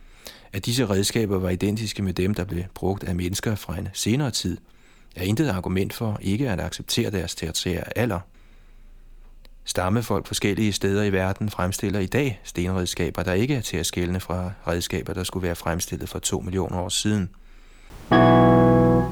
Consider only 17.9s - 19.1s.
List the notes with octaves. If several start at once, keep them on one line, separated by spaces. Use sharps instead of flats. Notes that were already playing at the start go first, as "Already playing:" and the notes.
B1 E3 B3 F#4 G#6